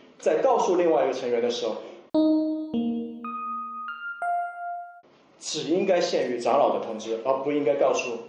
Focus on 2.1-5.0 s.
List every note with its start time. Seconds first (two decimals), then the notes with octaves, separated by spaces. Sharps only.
2.14 D#4
2.74 A#3
3.24 D#6
3.88 F6
4.22 F5